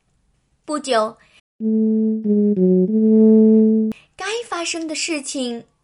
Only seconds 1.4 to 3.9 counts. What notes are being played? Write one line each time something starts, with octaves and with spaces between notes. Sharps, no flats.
A3
G#3
F#3
A3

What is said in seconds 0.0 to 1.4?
不久，